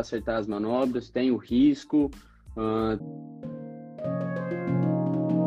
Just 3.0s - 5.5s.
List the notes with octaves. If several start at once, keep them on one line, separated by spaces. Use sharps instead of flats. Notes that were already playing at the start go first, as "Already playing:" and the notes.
Already playing: D#3 A#3 C#4
D#3 A#3 C#4 C5
D#5
C3 F3 A#3 C#4 C#5
C#5
C5
F4
C3 F3 A#3 C#4
D#4
C#4
D#4
F3 A#3 C#4 D#4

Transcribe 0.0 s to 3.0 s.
acertar as manobras, tem o risco, uh,